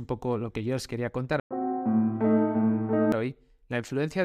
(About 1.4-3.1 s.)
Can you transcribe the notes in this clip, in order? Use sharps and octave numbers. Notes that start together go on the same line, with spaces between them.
C4 F#4
A2
A3 D#4
A2
A3 D#4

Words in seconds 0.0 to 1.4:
un poco lo que yo os quería contar